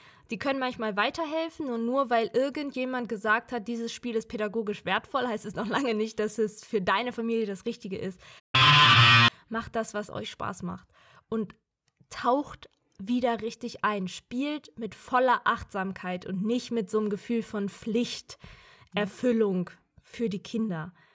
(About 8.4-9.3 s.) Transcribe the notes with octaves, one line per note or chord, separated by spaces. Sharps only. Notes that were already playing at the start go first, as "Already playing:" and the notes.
C3
D3
D3
A#2
A#2